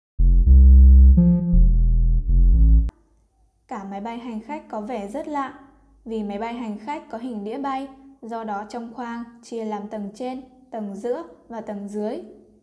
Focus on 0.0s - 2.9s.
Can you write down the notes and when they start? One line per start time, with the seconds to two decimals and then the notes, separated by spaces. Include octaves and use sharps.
0.19 F1
0.46 C2
1.17 F3
1.53 E1
2.28 F1
2.53 A1